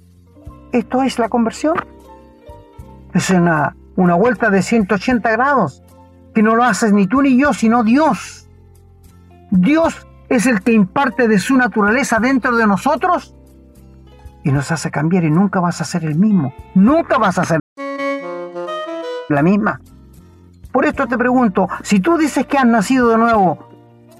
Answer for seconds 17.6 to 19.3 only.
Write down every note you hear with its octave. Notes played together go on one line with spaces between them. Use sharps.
C#4
C#4
F3
F3
D#5
E4
B4